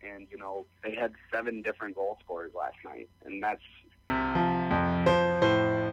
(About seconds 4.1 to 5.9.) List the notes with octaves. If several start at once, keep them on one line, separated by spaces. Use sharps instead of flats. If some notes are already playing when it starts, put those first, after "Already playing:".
Already playing: C2 C3
F3
F2
F3 C5
A2 C5